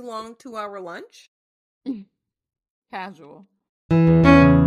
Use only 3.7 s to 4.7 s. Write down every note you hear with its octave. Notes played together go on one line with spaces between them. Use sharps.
E3
E2
E2 C#4
C#3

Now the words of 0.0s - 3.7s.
long two hour lunch. Casual.